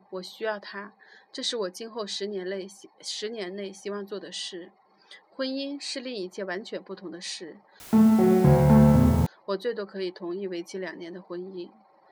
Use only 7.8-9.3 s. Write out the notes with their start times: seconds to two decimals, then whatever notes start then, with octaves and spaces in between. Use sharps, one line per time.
7.93 A3
8.19 F#3
8.44 D2
8.70 A3
8.94 E1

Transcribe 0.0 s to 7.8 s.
我需要它，这是我今后十年内十年内希望做的事。婚姻是另一件完全不同的事。